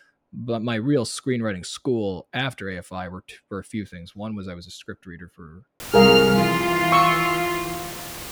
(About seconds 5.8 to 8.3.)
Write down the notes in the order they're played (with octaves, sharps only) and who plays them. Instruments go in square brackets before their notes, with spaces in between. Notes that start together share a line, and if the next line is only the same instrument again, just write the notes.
[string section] C2 F6 [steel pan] G#4 A#4 F5
[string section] E3 F4
[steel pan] C#6 E6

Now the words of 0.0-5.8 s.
but my real screenwriting school after AFI were, t- were a few things. One was I was a script reader for